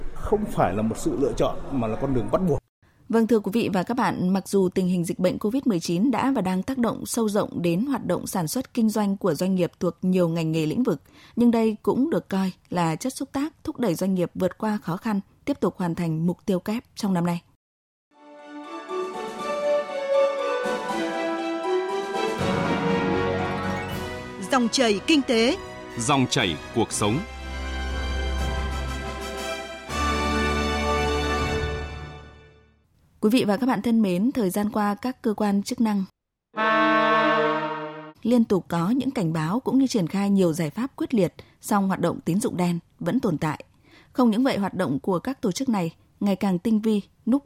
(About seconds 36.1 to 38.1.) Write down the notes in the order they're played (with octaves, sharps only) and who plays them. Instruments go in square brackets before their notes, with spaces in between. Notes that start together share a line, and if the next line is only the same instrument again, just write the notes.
[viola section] D#3 D#4 A#4 [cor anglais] A3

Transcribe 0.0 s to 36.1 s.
không phải là một sự lựa chọn mà là con đường bắt buộc. Vâng thưa quý vị và các bạn, mặc dù tình hình dịch bệnh COVID-19 đã và đang tác động sâu rộng đến hoạt động sản xuất kinh doanh của doanh nghiệp thuộc nhiều ngành nghề lĩnh vực, nhưng đây cũng được coi là chất xúc tác thúc đẩy doanh nghiệp vượt qua khó khăn, tiếp tục hoàn thành mục tiêu kép trong năm nay. Dòng chảy kinh tế, Dòng chảy cuộc sống. Quý vị và các bạn thân mến, thời gian qua các cơ quan chức năng